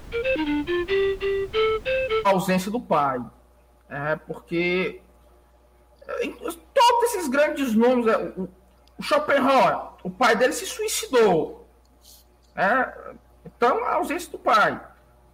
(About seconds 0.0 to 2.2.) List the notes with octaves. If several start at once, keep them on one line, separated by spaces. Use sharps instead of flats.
A#4
C5
D#4
D4
F4
G4
G4
A4
C5
A4